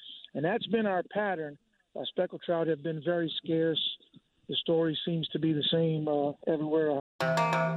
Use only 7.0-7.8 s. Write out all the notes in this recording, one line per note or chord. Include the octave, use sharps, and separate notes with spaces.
C3 E3
A#3
C3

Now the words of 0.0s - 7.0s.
And that's been our pattern. Uh, speckled trout have been very scarce. The story seems to be the same uh, everywhere.